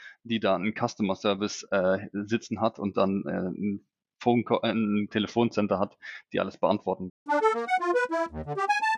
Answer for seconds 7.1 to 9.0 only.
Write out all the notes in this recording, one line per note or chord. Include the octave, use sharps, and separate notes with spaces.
D4
A4
A#3
F#5
F4
B4
E4
D#2
D3
G4
G#5
A5